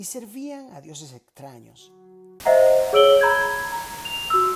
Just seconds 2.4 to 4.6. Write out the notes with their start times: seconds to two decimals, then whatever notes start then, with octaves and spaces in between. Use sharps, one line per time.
2.45 C5 D#5 E5 F#5 A#5
2.93 G#4 C#5 E6 D7 F#7 G7
3.21 A#5 B5 G6 G#6
3.72 A#5
4.05 F7
4.30 F#4 E6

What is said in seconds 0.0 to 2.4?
servían a dioses extraños.